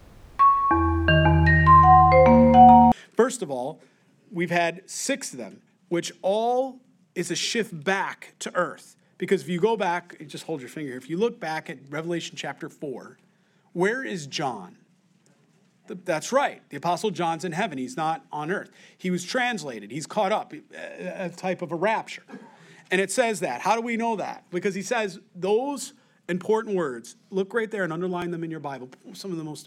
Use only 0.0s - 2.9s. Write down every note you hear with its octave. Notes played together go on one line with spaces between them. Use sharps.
C#6
E2
D#3
E2
A#6
C6
F#5
C5
A#3
F#5
A#5